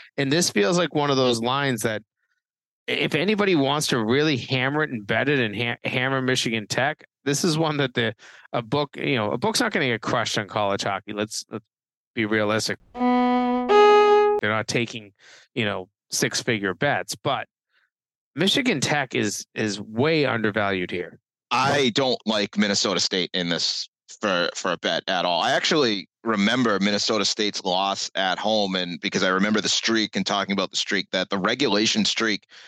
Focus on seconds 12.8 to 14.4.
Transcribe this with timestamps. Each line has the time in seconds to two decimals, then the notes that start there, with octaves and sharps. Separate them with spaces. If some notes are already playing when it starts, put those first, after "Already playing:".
12.97 B3
13.70 G#4